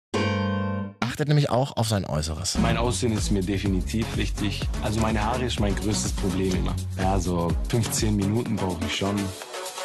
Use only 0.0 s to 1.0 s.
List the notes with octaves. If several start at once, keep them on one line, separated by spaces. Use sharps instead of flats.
G2 A3 A#4 C5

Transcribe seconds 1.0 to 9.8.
Achtet nämlich auch auf sein Äußeres. mein Aussehen ist mir definitiv wichtig. Also meine Haare ist mein größtes Problem immer. Ja, so 15 Minuten brauche ich schon.